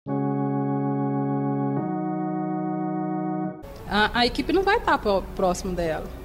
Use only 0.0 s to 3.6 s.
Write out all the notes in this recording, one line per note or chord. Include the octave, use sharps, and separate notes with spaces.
C#3 G#3 C#4 F#4
D#3 F#3 D#4 F#4